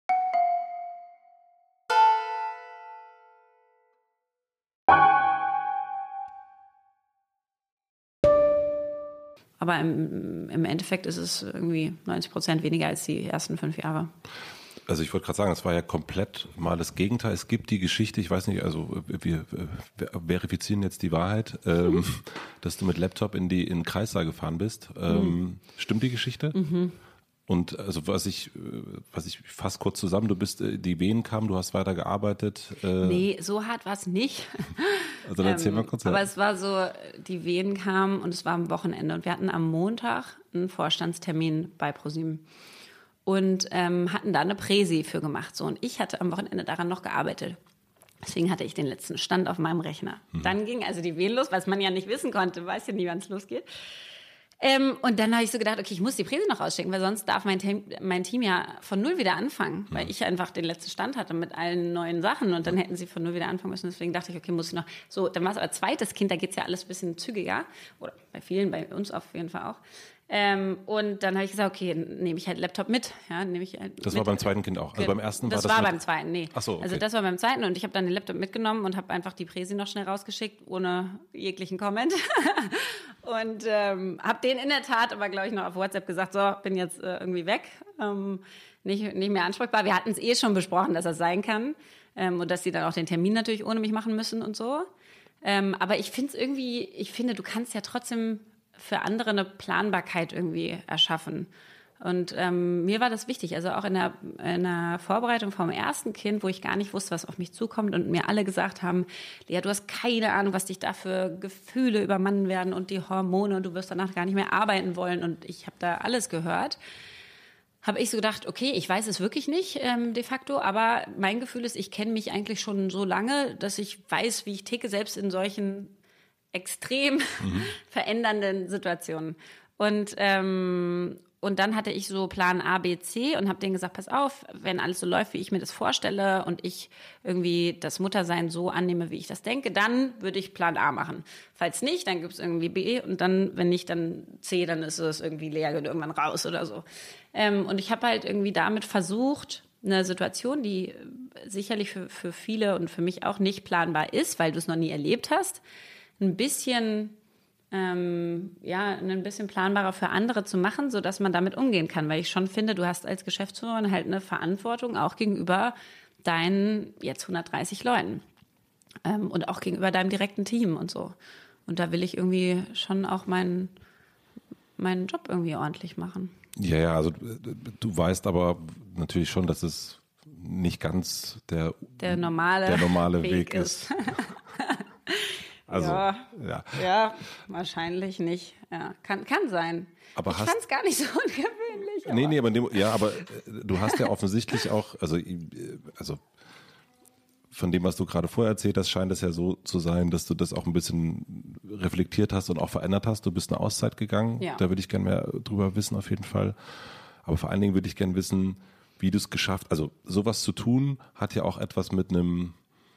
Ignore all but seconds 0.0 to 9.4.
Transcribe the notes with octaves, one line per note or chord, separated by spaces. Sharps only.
F#5
F5
A4 B4 F5
G5 G#5 C#6 F#6
D5